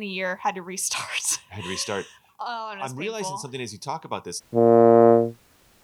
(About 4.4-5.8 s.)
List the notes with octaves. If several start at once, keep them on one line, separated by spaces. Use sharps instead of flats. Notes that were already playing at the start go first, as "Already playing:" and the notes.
A#2